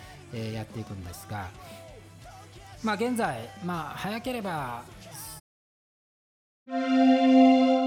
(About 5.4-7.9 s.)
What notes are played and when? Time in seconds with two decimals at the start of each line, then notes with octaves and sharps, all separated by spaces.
6.66 C4 F5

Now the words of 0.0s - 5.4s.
えやっていくんですが、まあ、現在、まあ、早ければ